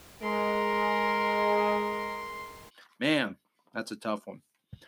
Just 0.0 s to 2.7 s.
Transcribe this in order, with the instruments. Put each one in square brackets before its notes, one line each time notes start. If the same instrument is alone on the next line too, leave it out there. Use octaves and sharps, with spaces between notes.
[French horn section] G#3 [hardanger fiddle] A#4 [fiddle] C6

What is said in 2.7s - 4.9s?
man that's a tough one.